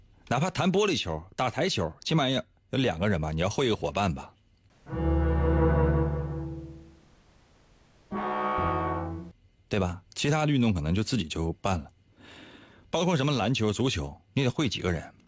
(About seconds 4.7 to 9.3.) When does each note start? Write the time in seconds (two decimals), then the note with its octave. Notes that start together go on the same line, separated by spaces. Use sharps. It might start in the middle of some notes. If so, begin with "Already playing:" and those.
4.93 D2 C3 E3
8.12 D2 G#3 D#4 F#4
8.58 F2 E3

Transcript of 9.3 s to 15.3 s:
对吧？其他的运动可能就自己就办了。包括什么篮球、足球，你得会几个人。